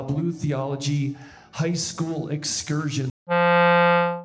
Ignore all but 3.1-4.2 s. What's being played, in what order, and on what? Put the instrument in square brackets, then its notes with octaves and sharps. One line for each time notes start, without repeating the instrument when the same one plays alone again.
[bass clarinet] F3